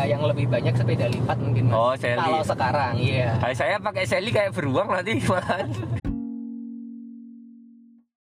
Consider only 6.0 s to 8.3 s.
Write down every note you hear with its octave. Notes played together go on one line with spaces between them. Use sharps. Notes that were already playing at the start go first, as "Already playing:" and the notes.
A#3 C#4